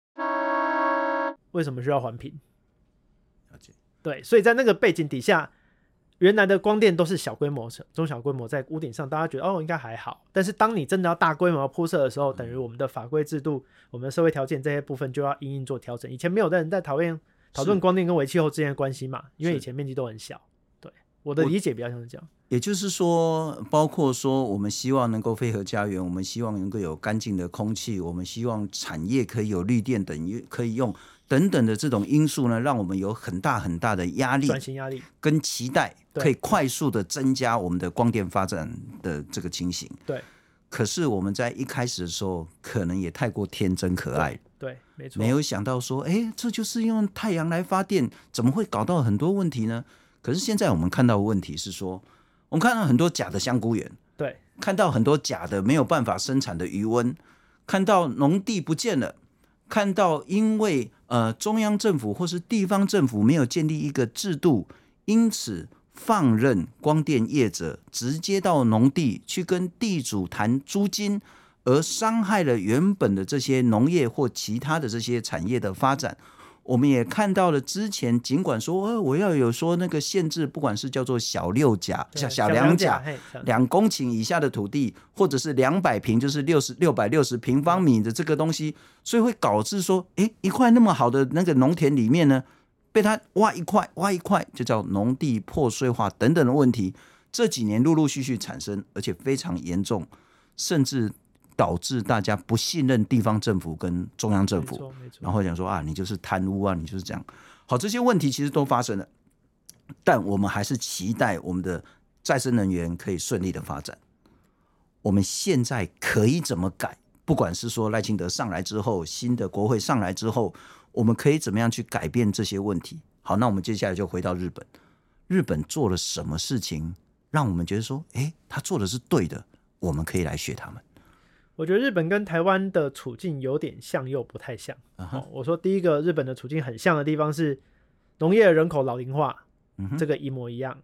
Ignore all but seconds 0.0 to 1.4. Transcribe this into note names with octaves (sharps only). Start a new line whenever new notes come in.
C#4 D#4 E4 C#5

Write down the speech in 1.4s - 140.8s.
为什么需要环评？对，所以在那个背景底下，原来的光电都是小规模、中小规模在屋顶上，大家觉得哦应该还好。但是当你真的要大规模铺设的时候，等于我们的法规制度、我们的社会条件这些部分就要因应做调整。以前没有的人在讨论讨论光电跟微气候之间的关系嘛，因为以前面积都很小。对，我的理解比较像是这样。也就是说，包括说我们希望能够飞核家园，我们希望能够有干净的空气，我们希望产业可以有绿电等于可以用。等等的这种因素呢，让我们有很大很大的压力，转型压力跟期待，可以快速的增加我们的光电发展的这个情形。对，可是我们在一开始的时候，可能也太过天真可爱。对，没错，没有想到说，哎，这就是用太阳来发电，怎么会搞到很多问题呢？可是现在我们看到的问题是说，我们看到很多假的香菇园，对，看到很多假的没有办法生产的鱼温，看到农地不见了。看到，因为呃中央政府或是地方政府没有建立一个制度，因此放任光电业者直接到农地去跟地主谈租金，而伤害了原本的这些农业或其他的这些产业的发展。我们也看到了，之前尽管说，呃，我要有说那个限制，不管是叫做小六甲、小小两甲，两公顷以下的土地，或者是两百平，就是六十六百六十平方米的这个东西，所以会导致说，诶，一块那么好的那个农田里面呢，被他挖一块，挖一块，就叫农地破碎化等等的问题，这几年陆陆续续产生，而且非常严重，甚至导致大家不信任地方政府跟中央政府，然后讲说啊，你就是贪污啊，你就是这样。好，这些问题其实都发生了，但我们还是期待我们的再生能源可以顺利的发展。我们现在可以怎么改？不管是说赖清德上来之后，新的国会上来之后，我们可以怎么样去改变这些问题？好，那我们接下来就回到日本。日本做了什么事情，让我们觉得说，诶，他做的是对的，我们可以来学他们。我觉得日本跟台湾的处境有点像，又不太像。Uh -huh. 哦，我说第一个，日本的处境很像的地方是农业人口老龄化，uh -huh. 这个一模一样。